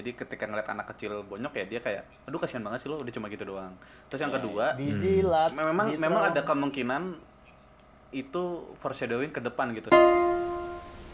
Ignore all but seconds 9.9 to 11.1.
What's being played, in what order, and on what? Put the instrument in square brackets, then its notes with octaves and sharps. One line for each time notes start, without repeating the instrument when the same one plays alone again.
[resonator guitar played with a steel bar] F4 D#5